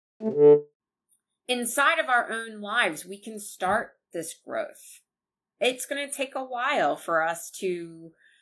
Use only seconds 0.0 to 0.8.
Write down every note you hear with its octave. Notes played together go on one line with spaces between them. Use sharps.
A3
C3
D3